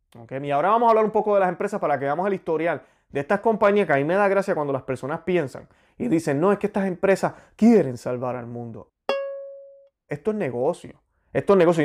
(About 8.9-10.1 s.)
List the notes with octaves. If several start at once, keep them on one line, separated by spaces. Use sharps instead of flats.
C#5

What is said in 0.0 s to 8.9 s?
¿Okay? Y ahora vamos a hablar un poco de las empresas para que veamos el historial de estas compañías que a mí me da gracia cuando las personas piensan y dicen, no, es que estas empresas quieren salvar al mundo.